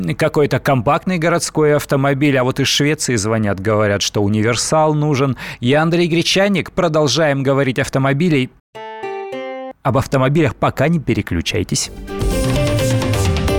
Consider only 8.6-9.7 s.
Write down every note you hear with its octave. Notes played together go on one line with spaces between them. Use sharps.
A3
G4
C4